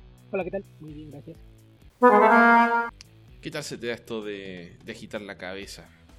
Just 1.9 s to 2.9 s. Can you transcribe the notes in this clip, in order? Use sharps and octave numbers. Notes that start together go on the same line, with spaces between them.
B3
G#3
A3
A#3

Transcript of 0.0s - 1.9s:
Hola, ¿qué tal? Muy bien, gracias.